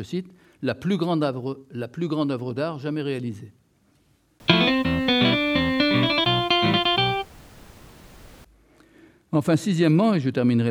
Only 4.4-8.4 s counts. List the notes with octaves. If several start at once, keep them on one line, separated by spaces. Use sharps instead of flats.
F3 A3 E4
B3
C4
E2 C4
B3
B2 G3 E4
D4
E2 C4
D4
B2 G3
E4
D4
E4
B1 F4
F4
A2 E3 G3
F4
F4
B1 G4